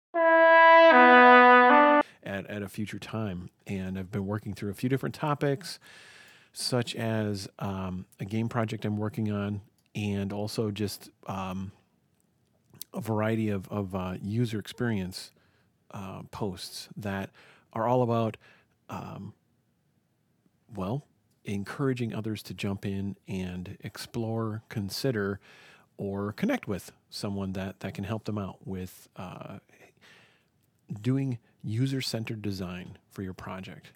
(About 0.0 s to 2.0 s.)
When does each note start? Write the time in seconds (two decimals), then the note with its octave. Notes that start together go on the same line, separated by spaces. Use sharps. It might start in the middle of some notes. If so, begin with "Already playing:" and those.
0.16 E4
0.93 B3
1.70 D4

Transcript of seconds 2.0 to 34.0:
at, at a future time. And I've been working through a few different topics, such as um, a game project I'm working on, and also just um, a variety of, of uh, user experience uh, posts that are all about, um, well, encouraging others to jump in and explore, consider, or connect with someone that, that can help them out with uh, doing user-centered design for your project.